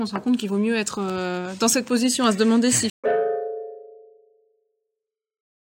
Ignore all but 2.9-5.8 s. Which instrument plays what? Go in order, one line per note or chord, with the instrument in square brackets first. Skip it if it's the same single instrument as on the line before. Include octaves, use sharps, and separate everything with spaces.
[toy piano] G#4 A4 C5 C#5 D#5 F5